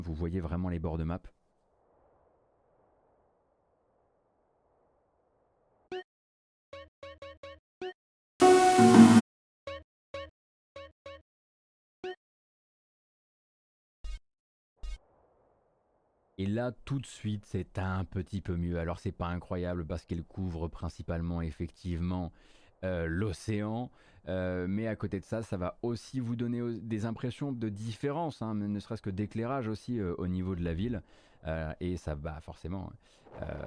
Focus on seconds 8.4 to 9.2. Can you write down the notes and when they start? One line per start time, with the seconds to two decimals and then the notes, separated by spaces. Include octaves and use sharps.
8.41 F#4
8.78 A#2
8.94 A2